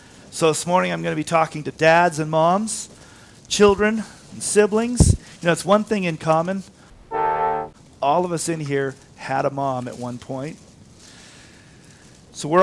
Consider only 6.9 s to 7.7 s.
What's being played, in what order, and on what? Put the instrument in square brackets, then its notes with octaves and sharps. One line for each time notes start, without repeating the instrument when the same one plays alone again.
[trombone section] D#2 A4